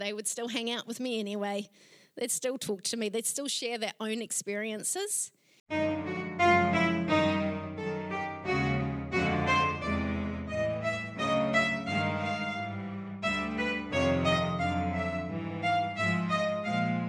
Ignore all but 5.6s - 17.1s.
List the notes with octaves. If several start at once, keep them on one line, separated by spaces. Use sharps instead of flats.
F#2 D3 F3 G#3 D#4
F#4
F#2 C#3 F3 G#3 F4
E4
F#2 D#3 G3 D#4
F#2 D#3 F#3 A4
G4
D#2 C#3 F3 G#3 F#4
F2 D3 F3 G#3 F#4
C5
E2 C3 E3 G#3 D5
A2 E3 G3 D#5
E5
D2 C#3 F#3 D#5
E5
G2 D#3 G#3 F5
F5
G#2 E3 G3
D2 D3 G3 E5
B4
F2 C3 D#3 C#5
D#5
F2 D3 F#3 F5
E5
G#2 E3 G3
F5
G#2 F3 G#3 E5
D#5
A#2 F3 G#3 F5